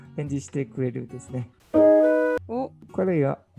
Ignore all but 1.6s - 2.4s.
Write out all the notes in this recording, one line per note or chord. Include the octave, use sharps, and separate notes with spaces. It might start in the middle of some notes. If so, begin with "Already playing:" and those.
D#4 G#4 B4
B4